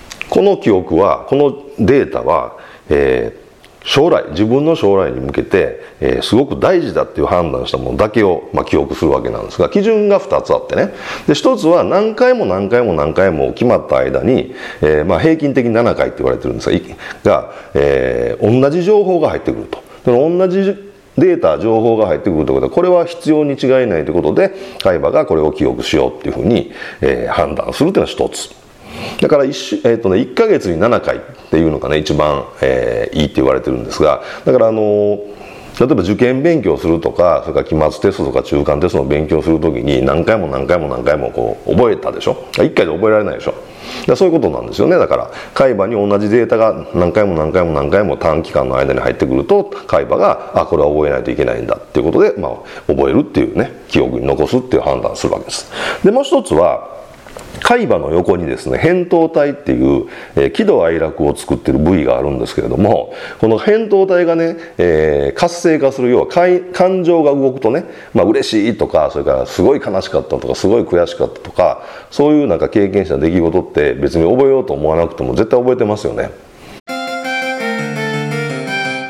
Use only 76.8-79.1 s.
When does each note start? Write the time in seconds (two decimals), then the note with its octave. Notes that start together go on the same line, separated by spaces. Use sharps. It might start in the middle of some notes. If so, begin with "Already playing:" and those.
76.89 C4 F5
77.07 C4
77.25 C4 G5
77.42 C4
77.60 A3 A#4
77.79 D3
77.96 A3 A4
78.14 D3
78.31 A#3 A#4
78.50 C3
78.67 G3 G5
78.85 C3